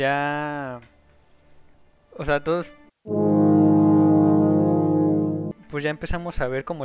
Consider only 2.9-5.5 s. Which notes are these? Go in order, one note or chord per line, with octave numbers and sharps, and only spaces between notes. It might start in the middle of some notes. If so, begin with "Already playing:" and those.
G#2 D#3 F3 G#3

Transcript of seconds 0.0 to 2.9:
ya... O sea, todos